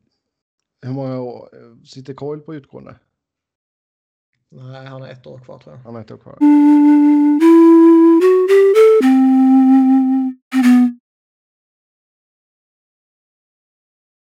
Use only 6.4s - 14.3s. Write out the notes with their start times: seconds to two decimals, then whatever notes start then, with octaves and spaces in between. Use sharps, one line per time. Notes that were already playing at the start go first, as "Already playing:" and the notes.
Already playing: D4
7.40 E4
8.21 F#4
8.48 G4
8.75 A4
9.02 C4
10.53 C4
10.63 B3